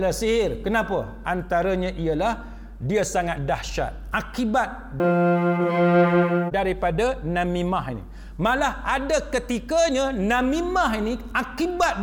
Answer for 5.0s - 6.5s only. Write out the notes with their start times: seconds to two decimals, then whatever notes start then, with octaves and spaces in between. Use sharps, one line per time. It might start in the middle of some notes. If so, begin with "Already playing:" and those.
Already playing: F3
5.63 F3